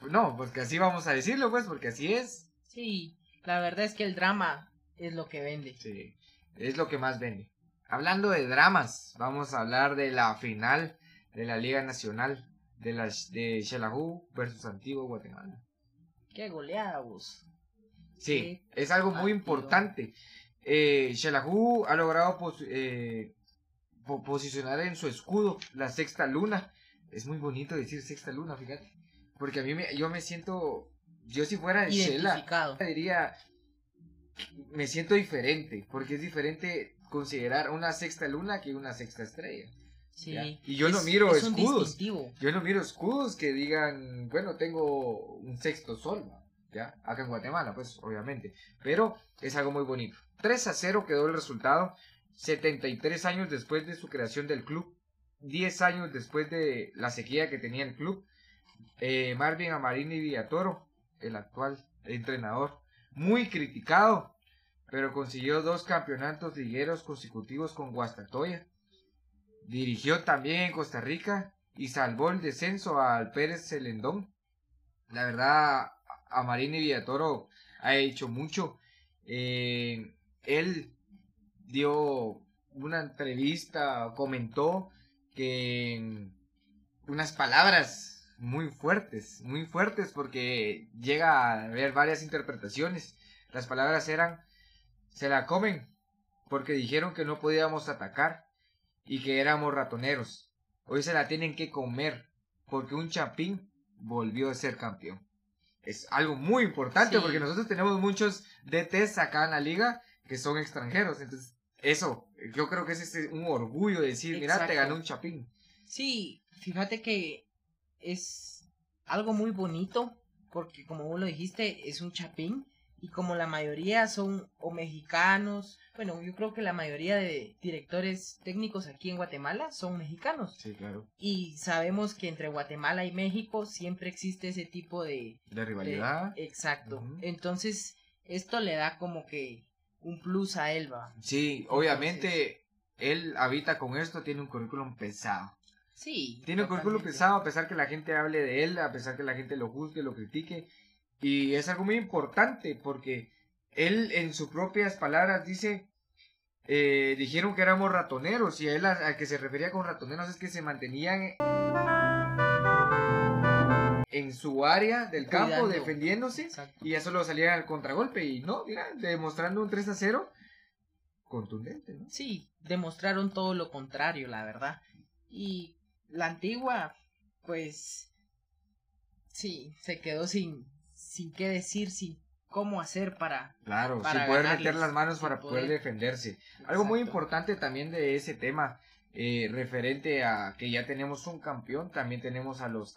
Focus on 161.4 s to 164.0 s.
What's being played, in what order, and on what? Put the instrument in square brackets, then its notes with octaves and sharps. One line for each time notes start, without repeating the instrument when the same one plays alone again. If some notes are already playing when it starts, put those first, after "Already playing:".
Already playing: [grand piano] C2 [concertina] D4
[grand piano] G3
C2
[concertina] F4
[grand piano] C2 [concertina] E4
[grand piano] C2
C2
[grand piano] E1 [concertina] B4 D5
[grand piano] E1
[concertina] G4 B4
[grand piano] D3
[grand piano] D3 [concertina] A4 C5
[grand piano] E1
E1
[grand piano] D2 [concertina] B4 D5
[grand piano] C3
[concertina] A4 C5
[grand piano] D2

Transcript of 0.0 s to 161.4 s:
no, porque así vamos a decirlo, pues, porque así es. Sí, la verdad es que el drama es lo que vende. Sí, es lo que más vende. Hablando de dramas, vamos a hablar de la final de la Liga Nacional de la de Xelajú versus Antiguo Guatemala. Qué goleada vos. Sí, es algo muy importante. Eh, Xelajú ha logrado eh, posicionar en su escudo la sexta luna. Es muy bonito decir sexta luna, fíjate. Porque a mí me, yo me siento, yo si fuera de Shela, diría, me siento diferente, porque es diferente considerar una sexta luna que una sexta estrella. Sí. Y yo no miro escudos. Yo no miro escudos que digan, bueno, tengo un sexto sol, ¿ya? Acá en Guatemala, pues, obviamente. Pero es algo muy bonito. 3 a 0 quedó el resultado. 73 años después de su creación del club, 10 años después de la sequía que tenía el club, eh, Marvin Amarini Villatoro, el actual entrenador, muy criticado, pero consiguió dos campeonatos ligueros consecutivos con Guastatoya. Dirigió también en Costa Rica y salvó el descenso al Pérez Celendón. La verdad, Amarini Villatoro ha hecho mucho. Eh, él dio una entrevista, comentó que unas palabras muy fuertes, muy fuertes porque llega a haber varias interpretaciones. Las palabras eran, se la comen porque dijeron que no podíamos atacar y que éramos ratoneros. Hoy se la tienen que comer porque un chapín volvió a ser campeón. Es algo muy importante porque nosotros tenemos muchos DTs acá en la liga que son extranjeros. Entonces, eso, yo creo que es un orgullo decir, mira, te ganó un chapín. Sí, fíjate que es algo muy bonito, porque como vos lo dijiste, es un chapín, y como la mayoría son o mexicanos, bueno, yo creo que la mayoría de directores técnicos aquí en Guatemala son mexicanos. Sí, claro. Y sabemos que entre Guatemala y México siempre existe ese tipo de... De rivalidad. exacto. Entonces, esto le da como que un plus a él, va. Sí, obviamente él habita con esto, tiene un currículum pesado. Sí. Tiene un currículum pesado a pesar que la gente hable de él, a pesar que la gente lo juzgue, lo critique. Y es algo muy importante porque él en sus propias palabras dice, eh, dijeron que éramos ratoneros y él a, que se refería con ratoneros es que se mantenían